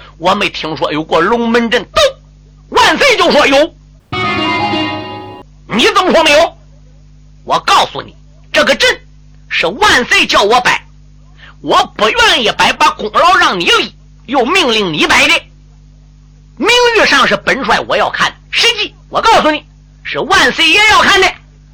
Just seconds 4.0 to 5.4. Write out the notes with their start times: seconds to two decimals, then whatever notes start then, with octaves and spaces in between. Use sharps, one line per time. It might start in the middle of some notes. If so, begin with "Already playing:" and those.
4.13 F#4 D#6
4.23 F4 D#6
4.29 C#6
4.37 D#4
4.44 F4 B5
4.60 F4 G#5
4.72 D#4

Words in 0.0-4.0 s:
我没听说有过龙门阵。都万岁就说有，